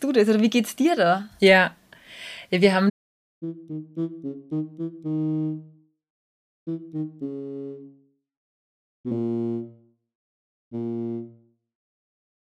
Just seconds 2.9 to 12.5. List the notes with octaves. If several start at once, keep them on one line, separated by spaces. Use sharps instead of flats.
E3
D#3
E3
C#3
D#3
E3
D#3
E3
D#3
C#3
B2
A#2
A#2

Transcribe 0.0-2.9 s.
du das? Oder wie geht es dir da? Ja. ja, wir haben